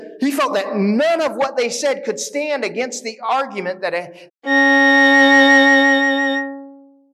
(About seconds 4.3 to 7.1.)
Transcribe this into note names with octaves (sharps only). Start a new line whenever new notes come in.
C#4 A#6